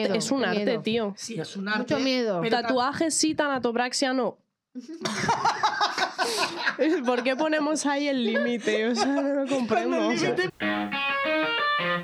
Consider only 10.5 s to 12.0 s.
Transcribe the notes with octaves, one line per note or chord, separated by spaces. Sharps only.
G#2
C#4
C#5
D#4
A#4
D5
F3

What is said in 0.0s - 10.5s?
miedo, es un arte, miedo. tío. Sí, es un arte. Mucho miedo. Tatuajes sí, tanatopraxia no. ¿Por qué ponemos ahí el límite? O sea, no lo Cuando comprendo. el límite